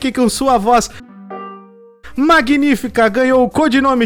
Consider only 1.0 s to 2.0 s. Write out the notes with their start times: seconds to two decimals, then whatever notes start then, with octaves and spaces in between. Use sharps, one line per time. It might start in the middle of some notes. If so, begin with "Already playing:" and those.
Already playing: B3
1.08 G3
1.30 G4 A#4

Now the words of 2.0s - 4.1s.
magnífica ganhou o codinome